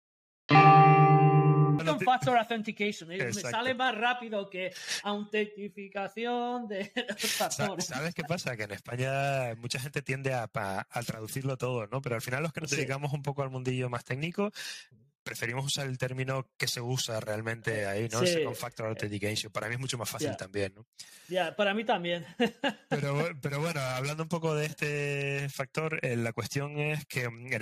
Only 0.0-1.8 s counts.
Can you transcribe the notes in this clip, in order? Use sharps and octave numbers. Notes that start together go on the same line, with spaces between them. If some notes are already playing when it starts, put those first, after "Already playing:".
D3 D#3 G4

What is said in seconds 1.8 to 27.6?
Second factor authentication. Eh, me sale más rápido que autentificación de factores. ¿Sabes qué pasa? Que en España mucha gente tiende a, a traducirlo todo, ¿no? Pero al final los que nos dedicamos un poco al mundillo más técnico, preferimos usar el término que se usa realmente ahí, ¿no? Second Factor Authentication. Para mí es mucho más fácil también, ¿no? Ya, para mí también. pero, pero bueno, hablando un poco de este factor, eh, la cuestión es que en